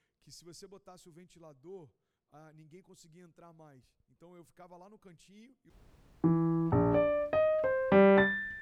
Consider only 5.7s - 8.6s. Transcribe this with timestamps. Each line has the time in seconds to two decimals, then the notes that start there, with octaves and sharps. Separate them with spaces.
6.24 E3
6.72 A#1
6.94 D5
7.33 D#5
7.64 C5
7.92 G3
8.18 A6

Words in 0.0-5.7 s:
que se você botasse o ventilador, uh, ninguém conseguia entrar mais. Então eu ficava lá no cantinho e